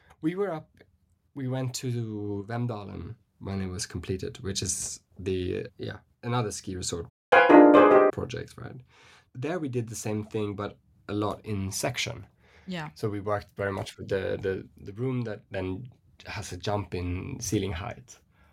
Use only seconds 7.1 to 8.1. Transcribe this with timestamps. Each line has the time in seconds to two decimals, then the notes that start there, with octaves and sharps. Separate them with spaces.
7.32 B4 C5 F5 G5 G#5
7.49 D4 D#4 F4 G#4 A#4
7.74 G#4 B4 C5 D5
7.91 G4 C5 D#5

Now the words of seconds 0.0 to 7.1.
We were up, we went to Vemdalen when it was completed, which is the yeah another ski resort